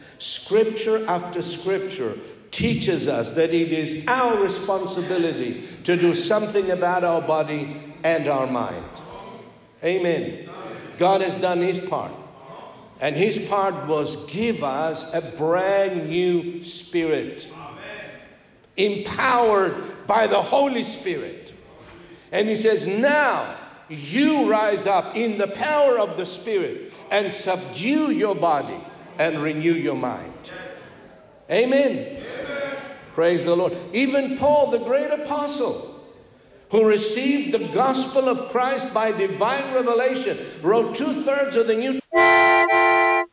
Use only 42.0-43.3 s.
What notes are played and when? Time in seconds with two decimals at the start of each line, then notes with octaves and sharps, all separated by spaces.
42.13 F4 A4 E5 G5
42.66 F4 A4 E5 G5